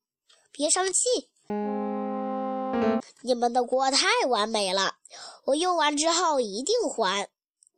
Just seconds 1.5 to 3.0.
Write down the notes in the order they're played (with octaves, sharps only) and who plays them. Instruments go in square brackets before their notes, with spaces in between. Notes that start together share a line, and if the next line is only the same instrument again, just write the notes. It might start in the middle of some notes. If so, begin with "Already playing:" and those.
Already playing: [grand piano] G#3
[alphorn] C4
[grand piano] A#3
A3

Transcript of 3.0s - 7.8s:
你们的锅太完美了，我用完之后一定还。